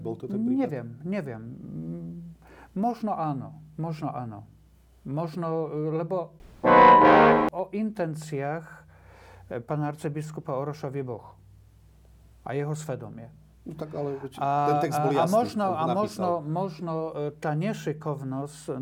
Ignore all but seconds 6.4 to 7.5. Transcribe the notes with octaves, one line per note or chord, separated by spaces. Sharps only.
D#2 B2 F#3 D#4 B4 C5
D#2 G#2